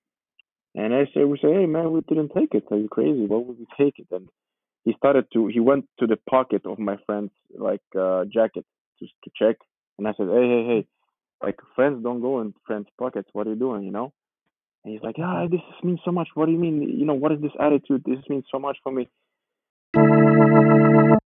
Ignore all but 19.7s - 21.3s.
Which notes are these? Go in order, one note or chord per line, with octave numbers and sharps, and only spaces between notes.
D3 A3 E4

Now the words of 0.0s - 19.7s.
And I say we say hey man we didn't take it. Are you crazy? Why would we take it? And he started to he went to the pocket of my friend's like uh, jacket to to check. And i said hey hey hey like friends don't go in friends pockets. What are you doing you know? And he's like ah this means so much. What do you mean? You know what is this attitude? This means so much for me.